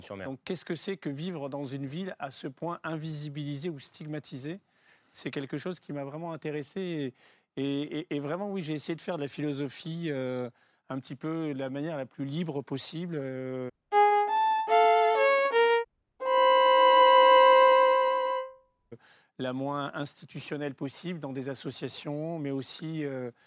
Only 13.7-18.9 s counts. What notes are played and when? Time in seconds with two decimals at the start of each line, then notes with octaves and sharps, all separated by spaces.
13.92 G#4
14.29 A5
14.69 A4 F5
15.17 C#5
15.53 A#4
16.25 C5 B5